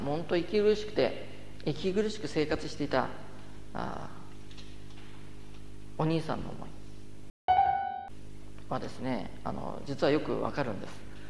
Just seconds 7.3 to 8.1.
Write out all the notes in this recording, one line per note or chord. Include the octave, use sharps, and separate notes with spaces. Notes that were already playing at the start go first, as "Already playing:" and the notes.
F#5
G5
F#5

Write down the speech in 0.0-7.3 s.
本当息苦しくて息苦しく生活していたあお兄さんの思い